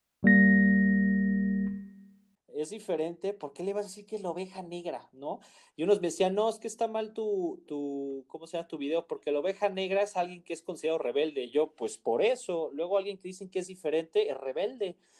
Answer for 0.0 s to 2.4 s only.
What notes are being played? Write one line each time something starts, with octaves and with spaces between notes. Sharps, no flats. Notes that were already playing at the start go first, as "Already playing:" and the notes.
A1 G3 A#3 A#6